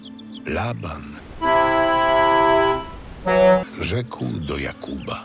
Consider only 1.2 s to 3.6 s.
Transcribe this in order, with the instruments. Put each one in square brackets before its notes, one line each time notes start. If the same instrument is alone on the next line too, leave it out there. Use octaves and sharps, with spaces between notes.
[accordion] C3 E4 B5
[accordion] E3 [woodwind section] F#3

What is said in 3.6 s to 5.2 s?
rzekł do Jakuba.